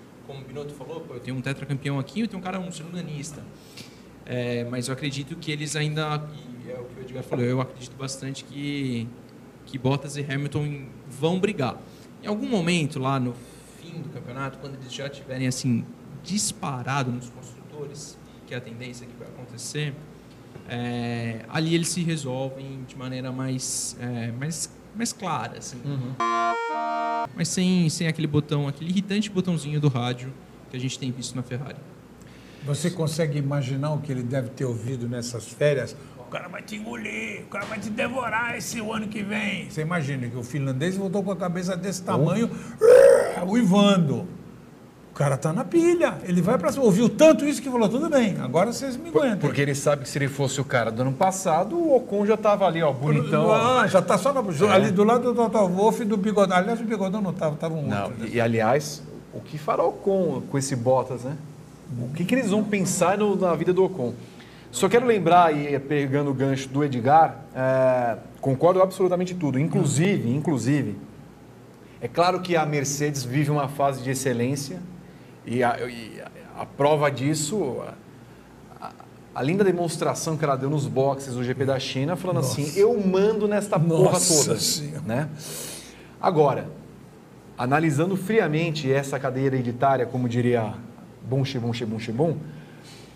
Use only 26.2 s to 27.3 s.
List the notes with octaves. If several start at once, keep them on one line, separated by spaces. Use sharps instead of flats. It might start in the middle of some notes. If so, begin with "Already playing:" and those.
Already playing: A#3 F4 A#4
A#3 D#4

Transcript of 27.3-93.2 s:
mas sem, sem aquele botão, aquele irritante botãozinho do rádio que a gente tem visto na Ferrari. Você consegue imaginar o que ele deve ter ouvido nessas férias? O cara vai te engolir, o cara vai te devorar esse ano que vem. Você imagina que o finlandês voltou com a cabeça desse tamanho, uivando. O cara tá na pilha. Ele vai pra cima. Ouviu tanto isso que falou: tudo bem, agora vocês me aguentam. Porque ele sabe que se ele fosse o cara do ano passado, o Ocon já tava ali, ó, bonitão. Ah, já tá só na, É. ali do lado do Toto Wolff e do Bigodão. Aliás, o Bigodão não tava, tava um Não, outro. e, e, aliás, o que fará o Ocon com esse Bottas, né? O que, que eles vão pensar no- na vida do Ocon? Só quero lembrar, e pegando o gancho do Edgar, é, concordo absolutamente tudo. Inclusive, inclusive, é claro que a Mercedes vive uma fase de excelência e a, e a- a prova disso, a- a- além da demonstração que ela deu nos boxes do GP da China, falando assim, eu mando nesta porra Nossa toda. Senhora. Né? Agora, analisando friamente essa cadeia hereditária, como diria bum xibum xibum xibum,